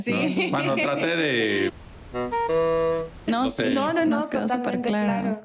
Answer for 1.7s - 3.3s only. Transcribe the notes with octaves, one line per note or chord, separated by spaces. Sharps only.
B2
A#4
E3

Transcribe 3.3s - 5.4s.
No, no, no, no, totalmente claro.